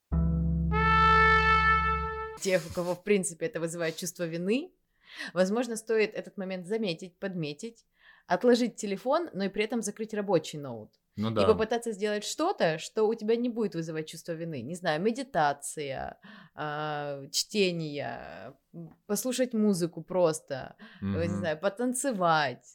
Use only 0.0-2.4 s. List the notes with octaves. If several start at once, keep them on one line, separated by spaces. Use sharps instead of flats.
C#2 E3
A4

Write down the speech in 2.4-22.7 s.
тех, у кого, в принципе, это вызывает чувство вины, возможно, стоит этот момент заметить, подметить, отложить телефон, но и при этом закрыть рабочий ноут. Ну И да. попытаться сделать что-то, что у тебя не будет вызывать чувство вины. Не знаю, медитация, а, чтение, послушать музыку просто, э, не знаю, потанцевать.